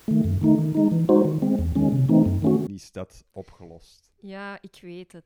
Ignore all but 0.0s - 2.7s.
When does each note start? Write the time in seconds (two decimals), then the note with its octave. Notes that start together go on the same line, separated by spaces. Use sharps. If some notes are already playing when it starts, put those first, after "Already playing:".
0.08 D#3 A3
0.24 F#2
0.41 D#3 A3 D#4
0.59 D#3
0.75 G#3 D#4
0.91 E3
1.09 G#3 D#4 F#4 C5
1.25 D#3
1.42 G#3 C4
1.59 E2
1.75 D#3 G#3 C#4
1.92 C3
2.09 E3 A3 C4 D#4
2.25 F#2
2.42 D#3 A3 C#4 F#4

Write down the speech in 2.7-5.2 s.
die stad opgelost. Ja, ik weet het.